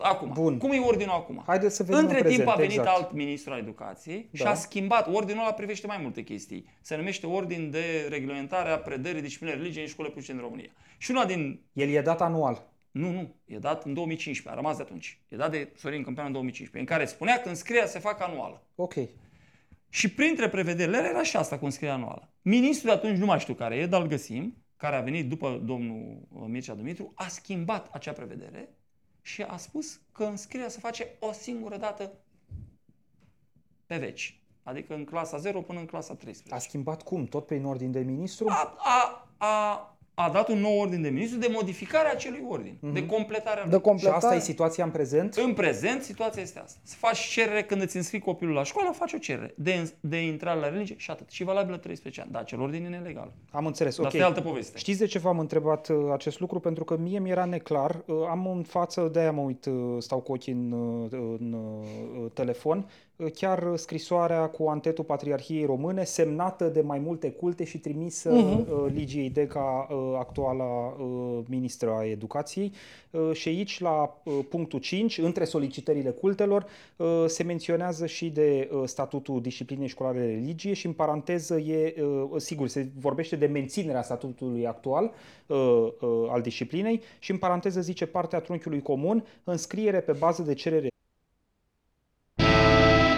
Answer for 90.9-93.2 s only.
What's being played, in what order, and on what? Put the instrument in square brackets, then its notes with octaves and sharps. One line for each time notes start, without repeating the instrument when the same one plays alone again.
[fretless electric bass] D1 A1 [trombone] A2 [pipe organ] C4 E5 E6 [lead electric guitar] D#4 E4